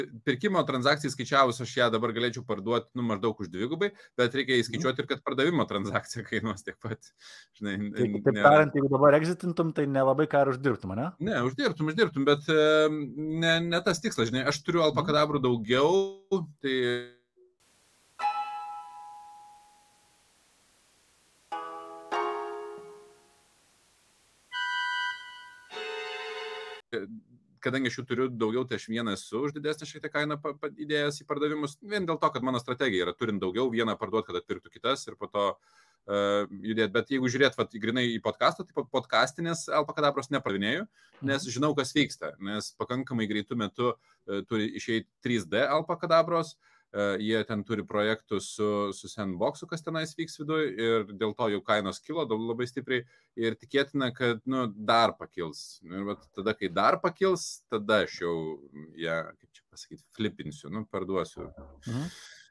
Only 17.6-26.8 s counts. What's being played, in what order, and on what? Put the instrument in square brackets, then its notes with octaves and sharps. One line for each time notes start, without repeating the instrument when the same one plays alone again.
[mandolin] G#5 A5 B5 E6
[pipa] E3 G#4
[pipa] A3 A#5 C#6 [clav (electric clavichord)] F4 G#4 G5
[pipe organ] B5 F#6 G6
[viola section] G#4 A4 C5 F#5 A5 A#5